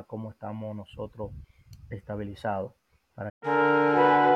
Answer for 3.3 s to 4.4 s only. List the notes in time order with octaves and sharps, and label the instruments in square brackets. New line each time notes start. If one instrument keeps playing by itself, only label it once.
[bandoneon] D3 [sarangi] A#4 [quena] G#5
[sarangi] F#4 [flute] B4